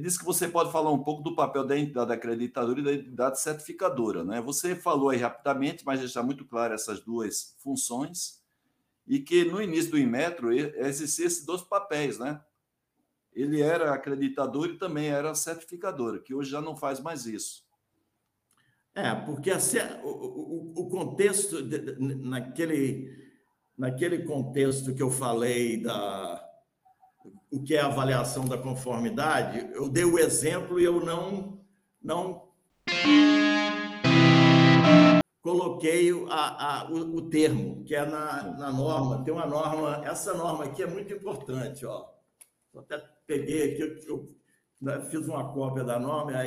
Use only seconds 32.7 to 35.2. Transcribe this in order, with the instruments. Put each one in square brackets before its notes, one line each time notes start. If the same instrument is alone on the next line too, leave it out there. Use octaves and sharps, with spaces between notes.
[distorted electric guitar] F4 C5
[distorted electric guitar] G#3 [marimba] D4
[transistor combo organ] C3 E3 [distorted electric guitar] B4 D#5
[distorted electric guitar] D#2 C3 [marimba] F3 D4 D#5 [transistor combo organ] E5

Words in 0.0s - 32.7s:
disse que você pode falar um pouco do papel da entidade acreditadora e da entidade certificadora. Né? Você falou aí rapidamente, mas está muito claro essas duas funções, e que no início do Inmetro existiam esses dois papéis, né? Ele era acreditador e também era certificador, que hoje já não faz mais isso. É, porque a, o, o, contexto, naquele, naquele contexto que eu falei da, o que é avaliação da conformidade, eu dei o exemplo e eu não, não